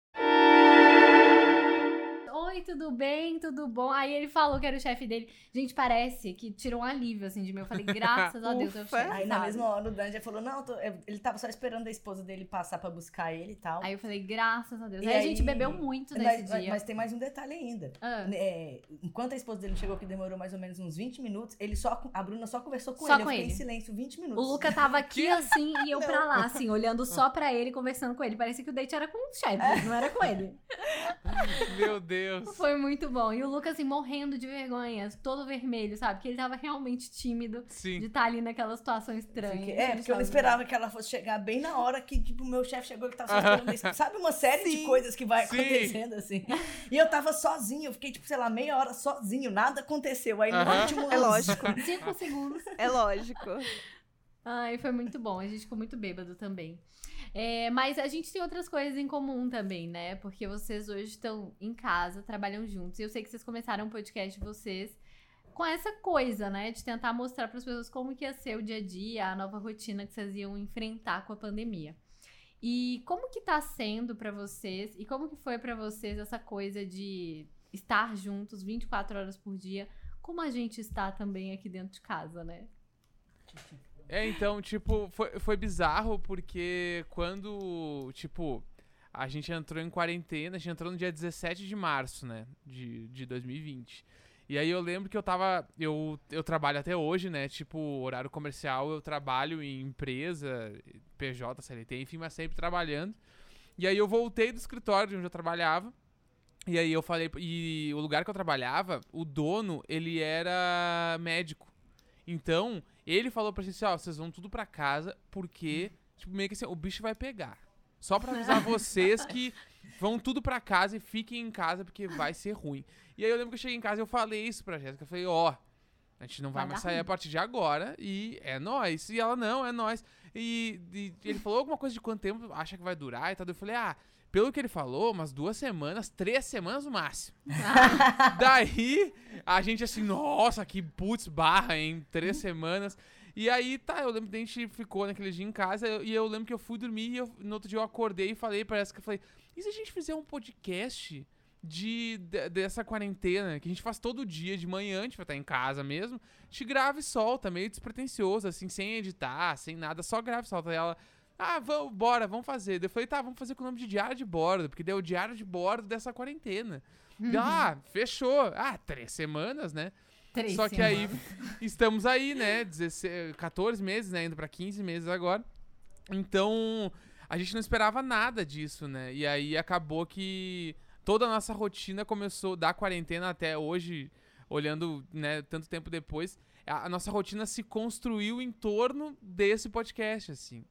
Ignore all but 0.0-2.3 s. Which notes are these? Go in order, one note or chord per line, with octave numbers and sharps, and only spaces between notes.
D4 E4 F#4 A#4 A5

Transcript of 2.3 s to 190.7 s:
Oi, tudo bem? Tudo bom? Aí ele falou que era o chefe dele. Gente, parece que tirou um alívio assim de mim. Eu falei, graças a Deus, o Ufa. chefe. Aí na mesma hora o Dan já falou: Não, tô- ele tava só esperando a esposa dele passar pra buscar ele e tal. Aí eu falei, graças a Deus. E aí, a gente aí- bebeu muito nesse mas, dia. mas tem mais um detalhe ainda. Ah. É, enquanto a esposa dele chegou, que demorou mais ou menos uns 20 minutos, ele só, a Bruna só conversou com Só ele. com eu fiquei ele. em silêncio 20 O minutos. Luca tava aqui assim e eu pra lá, assim, olhando só pra ele, conversando com ele. Parecia que o date era com o chefe, não era com ele. Meu Deus. Foi muito bom. E o Luca, assim, morrendo de vergonha, todo vermelho, sabe? Porque ele tava realmente tímido de Sim. estar ali naquela situação estranha. Que é, porque eu não esperava que ela fosse chegar bem na hora que, tipo, o meu chefe chegou e tava só esperando isso. Sabe uma série de Sim. coisas que vai Sim. acontecendo, assim. E eu tava sozinho, eu fiquei, tipo, sei lá, meia hora sozinho, nada aconteceu. Aí no Aham. último É lógico. Cinco segundos. É lógico. Ai, foi muito bom. A gente ficou muito bêbado também. É, mas a gente tem outras coisas em comum também, né? Porque vocês hoje estão em casa, trabalham juntos. E eu sei que vocês começaram um podcast de vocês com essa coisa, né? De tentar mostrar para as pessoas como que ia ser o dia a dia, a nova rotina que vocês iam enfrentar com a pandemia. E como que tá sendo pra vocês? E como que foi pra vocês essa coisa de estar juntos 24 horas por dia? Como a gente está também aqui dentro de casa, né? É, então, tipo, foi, foi bizarro porque quando, tipo, a gente entrou em quarentena, a gente entrou no dia 17 de março, né, de, de 2020. E aí eu lembro que eu tava, eu, eu trabalho até hoje, né, tipo, horário comercial, eu trabalho em empresa, PJ, CLT, enfim, mas sempre trabalhando. E aí eu voltei do escritório de onde eu trabalhava, e aí eu falei, e o lugar que eu trabalhava, o dono, ele era médico. Então, ele falou pra gente assim, ó, vocês vão tudo pra casa, porque, tipo, meio que assim, o bicho vai pegar. Só pra avisar vocês que vão tudo pra casa e fiquem em casa, porque vai ser ruim. E aí eu lembro que eu cheguei em casa e eu falei isso pra Jéssica. Eu falei, ó, a gente não vai, Vai mais sair ruim. a partir de agora e é nóis. E ela, não, é nóis. E, e ele falou alguma coisa de quanto tempo acha que vai durar e tal. Eu falei, ah, pelo que ele falou, umas duas semanas, três semanas no máximo. Daí, a gente assim, nossa, que putz, barra, em três semanas. E aí, tá, eu lembro que a gente ficou naquele dia em casa eu- e eu lembro que eu fui dormir e eu- no outro dia eu acordei e falei, parece que eu falei, e se a gente fizer um podcast de, de- dessa quarentena, que a gente faz todo dia de manhã, a gente vai estar em casa mesmo, a gente grava e solta, meio despretensioso, assim, sem editar, sem nada, só grava e solta. E ela, ah, vamos, bora, vamos fazer. Eu falei, tá, vamos fazer com o nome de diário de bordo, porque deu o diário de bordo dessa quarentena. Ela, Ah, fechou. Ah, três semanas, né? Três Só que aí semanas. estamos aí, né? 16, 14 meses, né? Indo pra 15 meses agora. Então, a gente não esperava nada disso, né? E aí acabou que toda a nossa rotina começou da quarentena até hoje, olhando, né, tanto tempo depois, a, nossa rotina se construiu em torno desse podcast, assim.